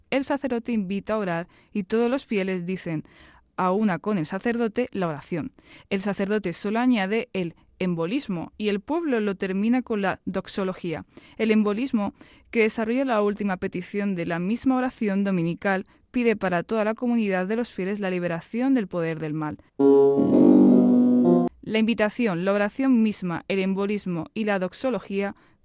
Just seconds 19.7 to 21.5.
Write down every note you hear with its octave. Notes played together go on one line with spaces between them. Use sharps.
C#3
D#1
G1
B2
F3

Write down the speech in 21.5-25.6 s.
La invitación, la oración misma, el embolismo y la doxología,